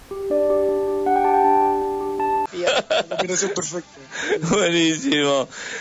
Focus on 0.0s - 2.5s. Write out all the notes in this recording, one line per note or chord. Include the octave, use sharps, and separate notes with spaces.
G4
D4 D5
G4
D4
G4
D4 F#5
G5
G4 A5
G5
D4 A5
G4
D4
G4
D4 A5